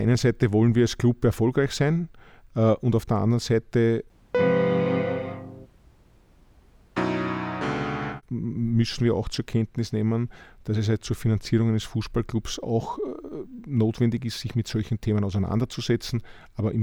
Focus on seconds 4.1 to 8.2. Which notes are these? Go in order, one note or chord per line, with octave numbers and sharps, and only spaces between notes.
G#2 C3 F3 B4
F#2 B2 F#3 D#4 E4
C#2 B2 D3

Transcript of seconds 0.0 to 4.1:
einen Seite wollen wir als Club erfolgreich sein. Äh, und auf der anderen Seite